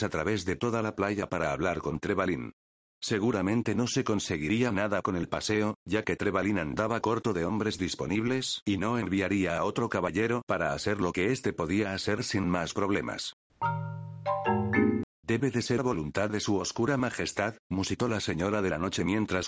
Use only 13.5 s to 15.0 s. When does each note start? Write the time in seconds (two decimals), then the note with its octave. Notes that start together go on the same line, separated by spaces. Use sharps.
13.62 A2 D#3 A#5 F6
14.26 D5 G5 B5 C6
14.45 F#2 A2 G#3 F#4 A#4 A5
14.73 A3 B3 C#4 D4 F4 G#4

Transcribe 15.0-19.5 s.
Debe de ser voluntad de su oscura majestad, musitó la señora de la noche mientras